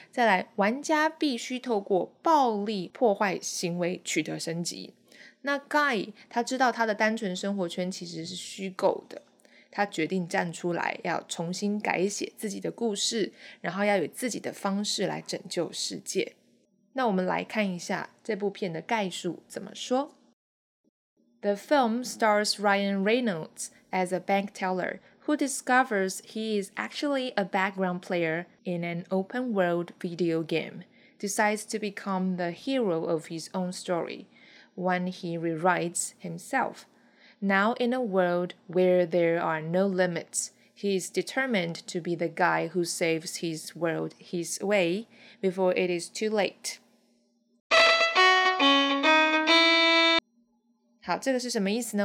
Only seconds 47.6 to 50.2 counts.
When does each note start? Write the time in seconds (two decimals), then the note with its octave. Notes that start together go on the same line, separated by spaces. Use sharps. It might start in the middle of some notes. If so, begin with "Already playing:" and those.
47.71 E5
48.15 F#4
48.59 C#4
49.03 D#4
49.48 E4